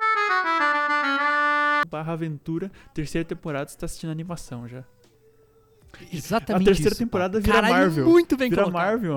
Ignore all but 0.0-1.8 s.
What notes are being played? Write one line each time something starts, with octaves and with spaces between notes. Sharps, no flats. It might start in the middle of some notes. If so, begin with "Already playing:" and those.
A4
G#4
F#4
E4
D4
D4
D4
C#4
D4